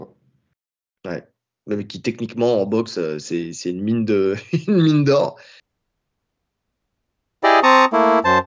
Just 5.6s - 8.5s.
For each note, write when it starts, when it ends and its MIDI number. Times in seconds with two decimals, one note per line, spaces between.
7.44 7.60 64
7.44 7.60 67
7.44 7.60 68
7.44 7.60 74
7.44 7.60 75
7.63 7.85 60
7.63 7.85 81
7.63 7.85 82
7.63 7.85 85
7.63 7.85 87
7.93 8.19 57
7.93 8.19 58
7.93 8.19 64
8.25 8.38 42
8.25 8.38 72
8.25 8.38 81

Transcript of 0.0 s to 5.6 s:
Quoi. Ouais. Le mec qui techniquement en boxe, euh, c'est, une mine de une mine d'or.